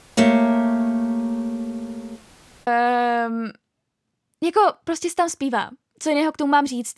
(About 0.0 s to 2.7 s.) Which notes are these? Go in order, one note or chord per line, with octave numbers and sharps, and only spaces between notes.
A3 A#3 G4 C#5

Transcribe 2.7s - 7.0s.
um, jako prostě se tam zpívá. Co jiného k tomu mám říct?